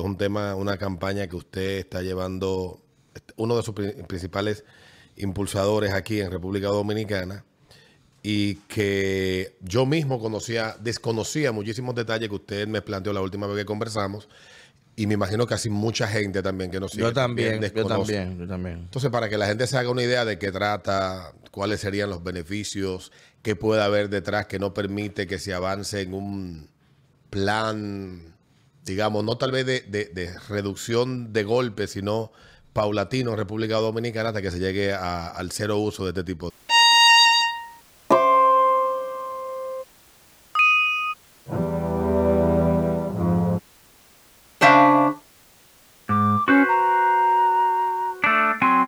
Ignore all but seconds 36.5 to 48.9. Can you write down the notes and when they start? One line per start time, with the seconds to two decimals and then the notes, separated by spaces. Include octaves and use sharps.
36.70 A#5
38.10 C5 D6
40.55 D#6 D#7
41.49 E2 G3
43.14 F2 G#2
44.61 C#3 D4 C5 E5 F5
46.09 G#2 D6
46.48 C#4 F#4 B4 C5
46.69 A#5
48.24 A3 D4
48.62 F#3 C4 G#5 C6